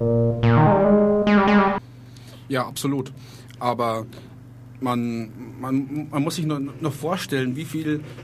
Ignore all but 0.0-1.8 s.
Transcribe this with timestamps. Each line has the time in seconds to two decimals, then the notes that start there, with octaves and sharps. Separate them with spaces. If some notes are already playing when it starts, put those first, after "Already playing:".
Already playing: A#2
0.43 A#2
0.57 D#3
0.67 G#3
0.71 G3
0.84 G#3
1.27 G#3
1.37 G3
1.48 G#3
1.58 G3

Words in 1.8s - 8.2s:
Ja, absolut. Aber man, man, man muss sich nur, nur vorstellen, wie viel,